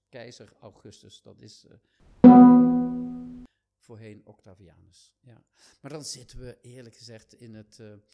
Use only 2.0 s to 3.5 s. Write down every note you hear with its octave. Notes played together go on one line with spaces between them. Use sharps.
B3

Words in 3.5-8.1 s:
voorheen Octavianus. Ja. Maar dan zitten we eerlijk gezegd in het